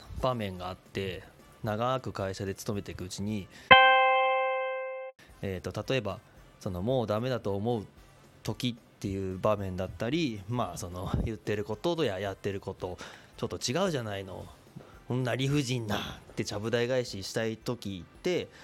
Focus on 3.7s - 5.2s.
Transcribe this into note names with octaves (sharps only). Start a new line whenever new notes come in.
C5 G5